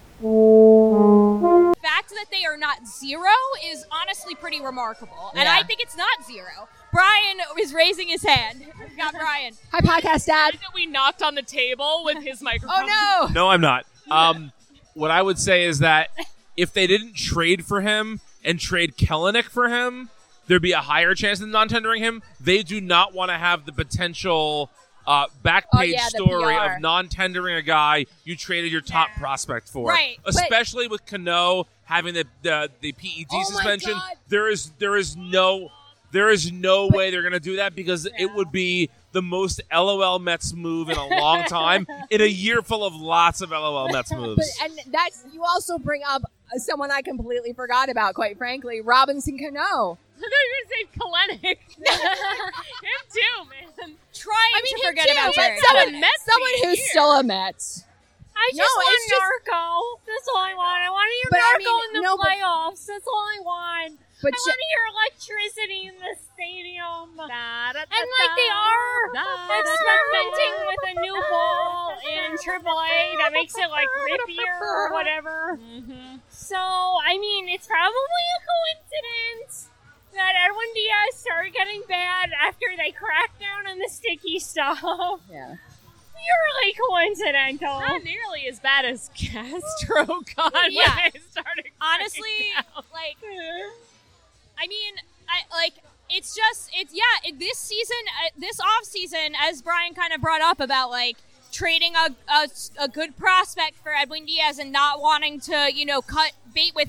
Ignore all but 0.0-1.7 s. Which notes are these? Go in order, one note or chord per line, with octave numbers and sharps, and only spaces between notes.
A3
G#3
F4